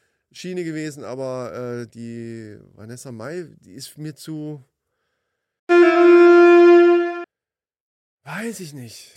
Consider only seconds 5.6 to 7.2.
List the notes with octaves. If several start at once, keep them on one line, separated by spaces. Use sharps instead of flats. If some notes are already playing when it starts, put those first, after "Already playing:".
F4
E4
F4